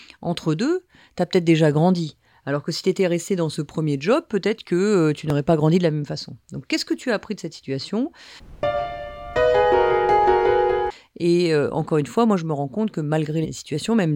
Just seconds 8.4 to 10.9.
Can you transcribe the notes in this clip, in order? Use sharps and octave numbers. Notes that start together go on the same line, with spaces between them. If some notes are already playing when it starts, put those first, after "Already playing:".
D5 F5
B4 D#5
G#4 B4
F#4 A#4
G#4
G#4
F#4 A#4
G#4 B4
G#4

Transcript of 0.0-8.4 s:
entre deux, tu as peut-être déjà grandi. Alors que si tu étais resté dans ce premier job, peut-être que euh, tu n'aurais pas grandi de la même façon. Donc qu'est-ce que tu as appris de cette situation?